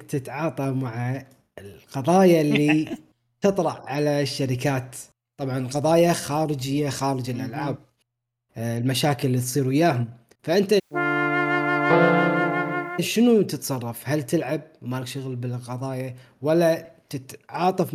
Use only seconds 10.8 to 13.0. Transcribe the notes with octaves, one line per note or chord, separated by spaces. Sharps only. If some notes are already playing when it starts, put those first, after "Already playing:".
D3 F4
E3 F3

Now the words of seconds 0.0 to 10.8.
تتعاطى مع القضايا اللي تطرح على الشركات؟ طبعا قضايا خارجية خارج الألعاب آه، المشاكل اللي تصير وياهم. فأنت